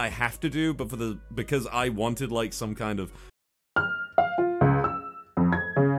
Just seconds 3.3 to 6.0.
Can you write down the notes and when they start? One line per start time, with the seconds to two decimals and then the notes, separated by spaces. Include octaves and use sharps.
3.76 F6
4.18 F5
4.38 F4
4.61 C#2
4.84 E6
5.37 F2
5.53 G#6
5.76 C#3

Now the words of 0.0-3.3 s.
I have to do, but for the because I wanted like some kind of